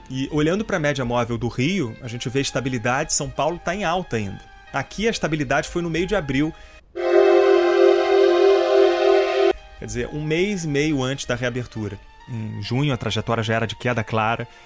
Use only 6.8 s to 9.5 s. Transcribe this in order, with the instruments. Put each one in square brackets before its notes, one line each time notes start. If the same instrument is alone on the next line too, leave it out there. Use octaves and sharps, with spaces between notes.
[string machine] F4 G4 C5 D#5 E5 F#5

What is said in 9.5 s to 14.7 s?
quer dizer, um mês e meio antes da reabertura. Em junho, a trajetória já era de queda clara,